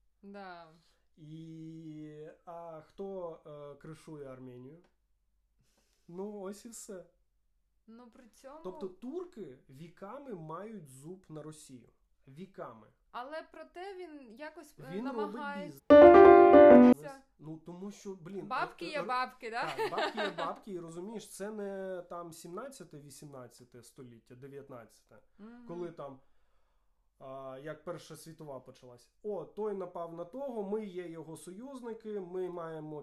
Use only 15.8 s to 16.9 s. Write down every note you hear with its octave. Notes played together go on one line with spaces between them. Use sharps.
D4
F4
G4
F4
D4
B3